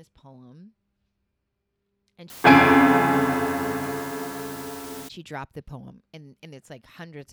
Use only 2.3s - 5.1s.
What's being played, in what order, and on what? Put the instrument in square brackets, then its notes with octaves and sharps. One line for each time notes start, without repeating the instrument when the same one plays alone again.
[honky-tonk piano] G1 F2 C#3 G#5 D7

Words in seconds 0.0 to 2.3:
this poem, and